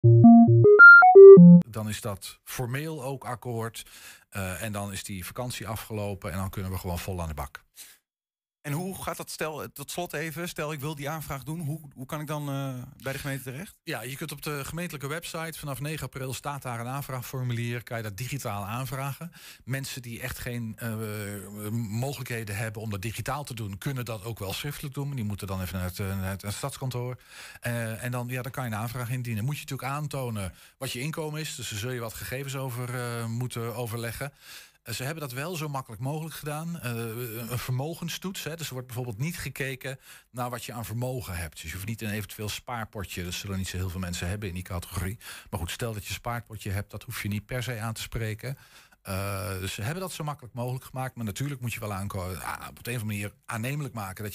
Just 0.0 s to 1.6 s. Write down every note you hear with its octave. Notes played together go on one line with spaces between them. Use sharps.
A#2
A#3
A#2
G#4
F6
F#5
G4
F3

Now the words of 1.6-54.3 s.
Dan is dat formeel ook akkoord. Uh, en dan is die vakantie afgelopen. En dan kunnen we gewoon vol aan de bak. En hoe gaat dat, stel, tot slot even, stel ik wil die aanvraag doen, hoe, hoe kan ik dan uh, bij de gemeente terecht? Ja, je kunt op de gemeentelijke website, vanaf 9 april staat daar een aanvraagformulier, kan je dat digitaal aanvragen. Mensen die echt geen uh, mogelijkheden hebben om dat digitaal te doen, kunnen dat ook wel schriftelijk doen. Die moeten dan even naar het, het stadskantoor. En dan, ja, dan kan je een aanvraag indienen. Moet je natuurlijk aantonen wat je inkomen is, dus daar zul je wat gegevens over moeten overleggen. Ze hebben dat wel zo makkelijk mogelijk gedaan. Uh, een vermogenstoets. Hè. Dus er wordt bijvoorbeeld niet gekeken naar wat je aan vermogen hebt. Dus je hoeft niet een eventueel spaarpotje. Dat zullen niet zo heel veel mensen hebben in die categorie. Maar goed, stel dat je een spaarpotje hebt, dat hoef je niet per se aan te spreken. Uh, dus ze hebben dat zo makkelijk mogelijk gemaakt. Maar natuurlijk moet je wel aankomen, ah, op een of andere manier aannemelijk maken dat